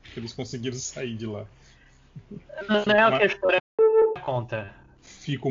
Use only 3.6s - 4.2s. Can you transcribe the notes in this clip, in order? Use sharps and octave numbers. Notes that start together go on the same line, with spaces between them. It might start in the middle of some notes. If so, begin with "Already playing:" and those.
A4